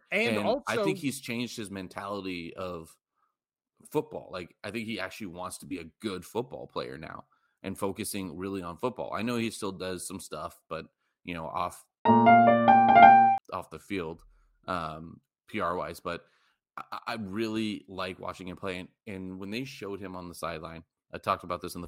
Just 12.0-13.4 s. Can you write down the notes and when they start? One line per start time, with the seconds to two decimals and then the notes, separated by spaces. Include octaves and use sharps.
12.05 A#2 A3 A#5
12.26 F5
12.47 D5
12.68 G5
12.88 G5
12.95 F5
13.02 G5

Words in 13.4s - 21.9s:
off the field, um, PR wise. But I, I really like watching him play. And, and when they showed him on the sideline, I talked about this in the